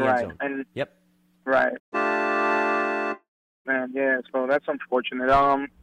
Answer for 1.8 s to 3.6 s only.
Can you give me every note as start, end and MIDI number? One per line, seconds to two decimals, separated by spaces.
1.94 3.12 57
1.94 3.12 62
1.94 3.12 65
1.94 3.12 67
1.94 3.12 81